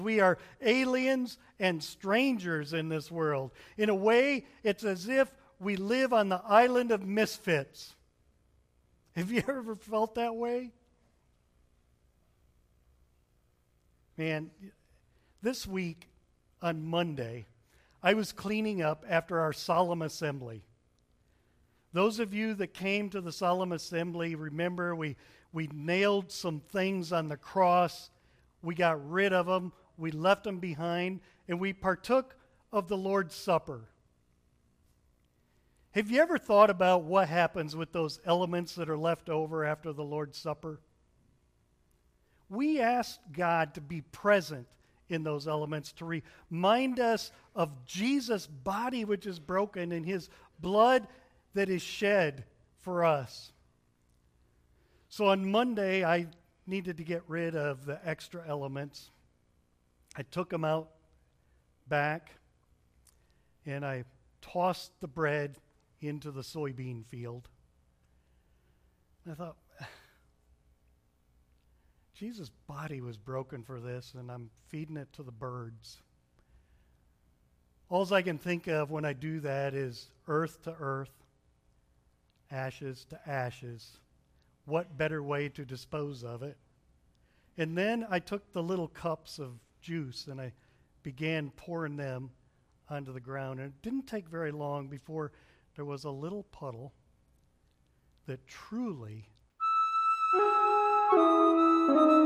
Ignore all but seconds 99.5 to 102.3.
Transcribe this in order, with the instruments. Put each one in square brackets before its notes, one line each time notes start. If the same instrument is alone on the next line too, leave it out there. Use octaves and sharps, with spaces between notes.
[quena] E6
[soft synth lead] F#4
G#4
[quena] C#6
[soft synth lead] F#4
[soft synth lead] E4 [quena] D#6
[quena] E6
[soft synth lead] C#4
[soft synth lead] D#4 [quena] D#6
[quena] E6